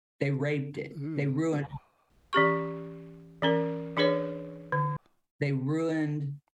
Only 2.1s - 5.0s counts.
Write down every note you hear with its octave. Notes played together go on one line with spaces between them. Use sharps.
E3 C#4 G4 C#6
E3 C#4 A#4
E3 D4 G#4 B4 C#5
D3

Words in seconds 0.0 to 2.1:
They raped it. They ruined